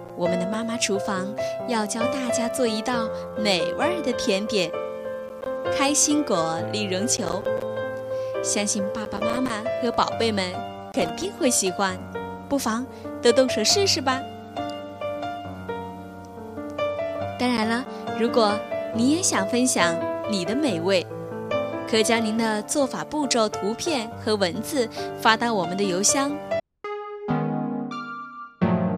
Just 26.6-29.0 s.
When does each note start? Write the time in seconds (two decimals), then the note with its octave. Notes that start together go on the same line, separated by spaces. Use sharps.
26.84 G#4
27.28 D#3 G#3 B3 C#4
27.91 D6 F6
28.61 G2 A#2 D#3 F3 F#3 A3